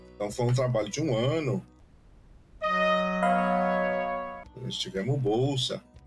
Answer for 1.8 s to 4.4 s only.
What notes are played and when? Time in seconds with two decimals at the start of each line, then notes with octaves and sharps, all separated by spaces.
2.62 F#3 D#5
3.22 B3 C#5 D#5 F5 B5